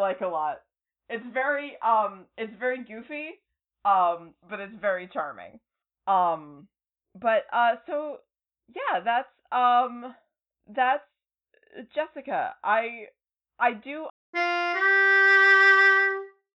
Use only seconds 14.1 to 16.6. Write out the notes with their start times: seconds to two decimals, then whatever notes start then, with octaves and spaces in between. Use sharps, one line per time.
14.35 F4
14.75 G4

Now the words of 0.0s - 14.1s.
like a lot. It's very um it's very goofy, um, but it's very charming. Um but uh so yeah, that's um that's Jessica. I I do